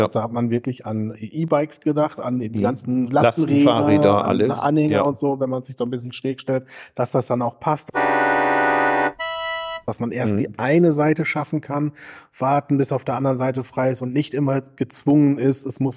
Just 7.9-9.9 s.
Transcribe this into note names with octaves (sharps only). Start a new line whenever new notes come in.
C#3 D4 D#4 F#4 G4 B4
E5 B5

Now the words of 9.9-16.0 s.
dass man erst mhm. die eine Seite schaffen kann, warten, bis auf der anderen Seite frei ist und nicht immer gezwungen ist, es muss